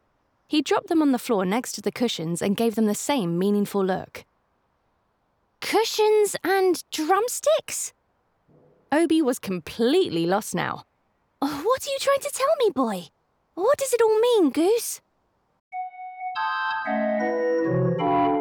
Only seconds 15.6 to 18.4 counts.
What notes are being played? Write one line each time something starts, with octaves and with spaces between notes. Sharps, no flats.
F#5
A5 C6 D#6 E6 G6 G#6
A3 C#4 D#5 E5 F#5
E4 B4 A#6
C3 E3 F3 F#4 C#5
D4 F#4 A4 F5 G5 B5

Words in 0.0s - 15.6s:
He dropped them on the floor next to the cushions and gave them the same meaningful look. Cushions and drumsticks? Obie was completely lost now. Oh, what are you trying to tell me, boy? What does it all mean, Goose?